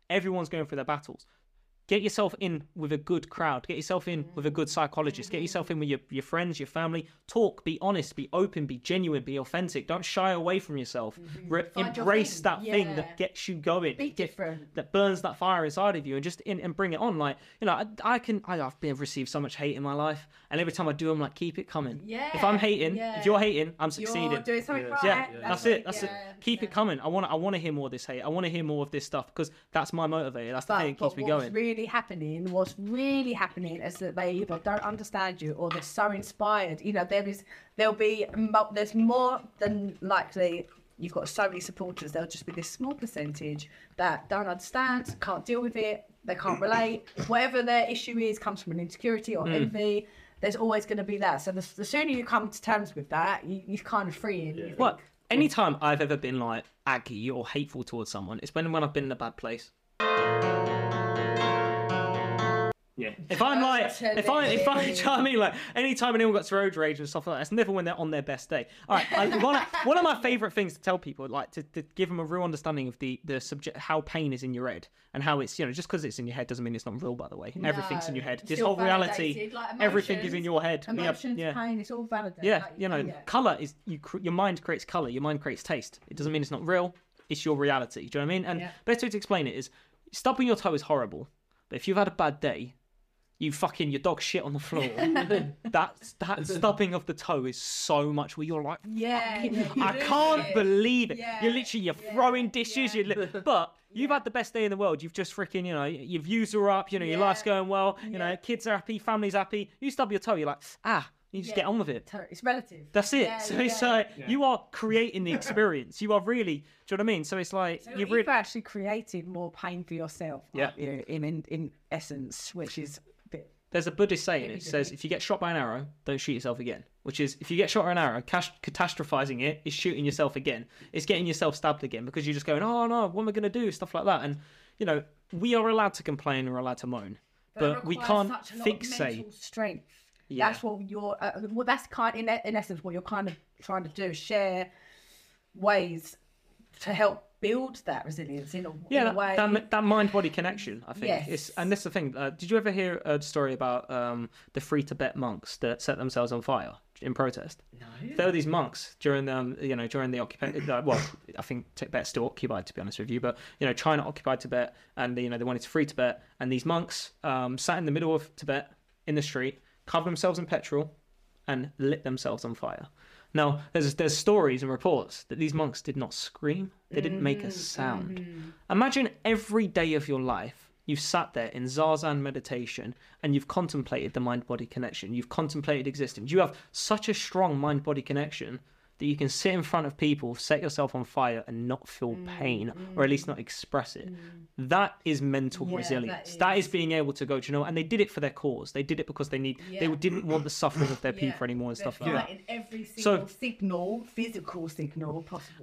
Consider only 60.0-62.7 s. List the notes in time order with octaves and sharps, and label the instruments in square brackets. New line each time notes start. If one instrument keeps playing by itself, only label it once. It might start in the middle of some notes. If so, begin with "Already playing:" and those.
Already playing: [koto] A3 C5 D#5 F5
A#2
F#3
A#2
A3
A#2
A3 A#4 C5 C#5
A#2
F#3
A#2
A3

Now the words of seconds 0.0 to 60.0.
Everyone's going through their battles. Get yourself in with a good crowd. Get yourself in mm. with a good psychologist. Get yourself in with your, your friends, your family. Talk. Be honest. Be open. Be genuine. Be authentic. Don't shy away from yourself. Mm-hmm. Re- Find your embrace thing. that thing that gets you going. Be Get- different. that burns that fire inside of you and just in and bring it on. Like you know, I, I can. I, I've been received so much hate in my life, and every time I do, I'm like, keep it coming. Yeah, If I'm hating, yeah. if you're hating, I'm You're succeeding. doing something right. yeah, that's, it. That's yeah, it. Keep yeah. it coming. I want. I want to hear more of this hate. I want to hear more of this stuff because that's my motivator. That's the But, thing that but keeps me what's going. really happening, what's really happening is that they either don't understand you or they're so inspired. You know, there is, there'll be, there's more than likely. You've got so many supporters. There'll just be this small percentage that don't understand, can't deal with it, they can't relate. Whatever their issue is, comes from an insecurity or hmm. envy. There's always going to be that. So the, the sooner you come to terms with that, you, you're kind of free. And you think, What? Anytime I've ever been like aggy or hateful towards someone, it's when when I've been in a bad place.